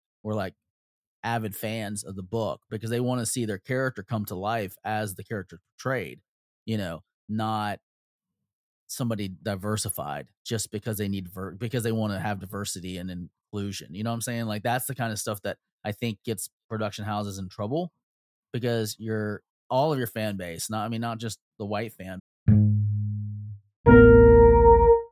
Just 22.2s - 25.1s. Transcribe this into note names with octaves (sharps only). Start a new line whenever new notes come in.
G#2
D1 A1 B3 A#4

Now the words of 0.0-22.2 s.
were like avid fans of the book because they want to see their character come to life as the character portrayed, you know, not somebody diversified just because they need ver- because they want to have diversity and inclusion. You know what I'm saying? Like that's the kind of stuff that I think gets production houses in trouble because you're all of your fan base, not I mean not just the white fan